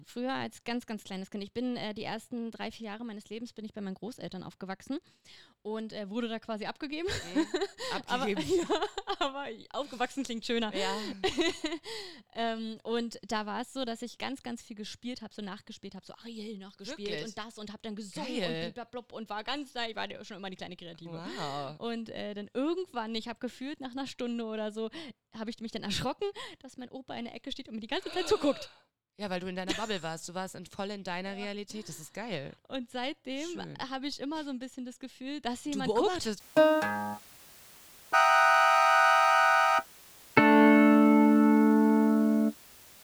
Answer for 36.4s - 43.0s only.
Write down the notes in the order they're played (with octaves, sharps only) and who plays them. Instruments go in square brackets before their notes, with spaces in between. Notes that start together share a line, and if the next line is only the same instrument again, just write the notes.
[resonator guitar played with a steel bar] D#4
G#2
[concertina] E5 F#5 G5 A#5 D#6 F#6
[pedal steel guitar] A3 D4 A4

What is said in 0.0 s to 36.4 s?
Früher als ganz, ganz kleines Kind. Ich bin äh, die ersten drei, vier Jahre meines Lebens bin ich bei meinen Großeltern aufgewachsen und äh, wurde da quasi abgegeben. Aber, Abgegeben. ja, aber aufgewachsen klingt schöner. ja. ähm, und da war es so, dass ich ganz, ganz viel gespielt habe, so nachgespielt habe, so Ariel nachgespielt Wirklich? und das und habe dann gesungen Geil. und blablabla und war ganz, ich war ja schon immer die kleine Kreative. Wow. Und äh, dann irgendwann, ich habe gefühlt nach einer Stunde oder so, habe ich mich dann erschrocken, dass mein Opa in der Ecke steht und mir die ganze Zeit zuguckt. Ja, weil du in deiner Bubble warst. Du warst in, voll in deiner Realität. Das ist geil. Und seitdem habe ich immer so ein bisschen das Gefühl, dass Du jemand guckt, beobachtest